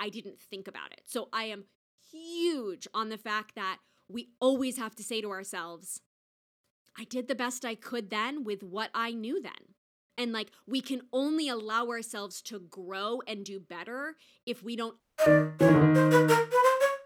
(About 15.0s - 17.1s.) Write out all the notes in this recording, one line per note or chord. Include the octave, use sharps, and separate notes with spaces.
D#5
D#3 D5
E3 C#5
D#3
D3
D#3
C5
B4
A#4
B4
C5
C#5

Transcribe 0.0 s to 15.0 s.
I didn't think about it. So I am huge on the fact that we always have to say to ourselves, I did the best I could then with what I knew then. And like we can only allow ourselves to grow and do better if we don't